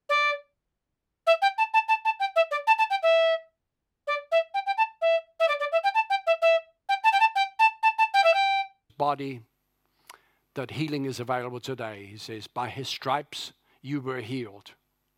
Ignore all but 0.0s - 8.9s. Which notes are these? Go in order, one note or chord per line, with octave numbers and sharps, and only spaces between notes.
D5
E5
G5
A5
A5
A5
A5
G5
E5
D5
A5
A5
G5
E5
D5
E5
G5
G5
A5
E5
E5
D5
D5
E5
G5
A5
G5
E5
E5
G5
A5
G5
A5
G5
A5
A5
A5
G5
E5
G5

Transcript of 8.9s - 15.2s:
body that healing is available today. He says, By his stripes you were healed.